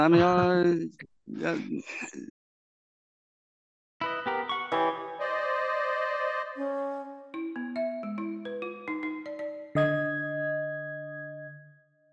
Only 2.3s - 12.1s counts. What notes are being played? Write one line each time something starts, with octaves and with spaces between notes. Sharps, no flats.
E4 B4 D#5
B3 G4 A#4
F#5 C#6
E3 G4 C#5 D#5
C5 D5 D#5
C#4
E4
B3
E5
G#3
E4
B4
F4
D#4
D#4
D5
D5
D3 D#5 G#6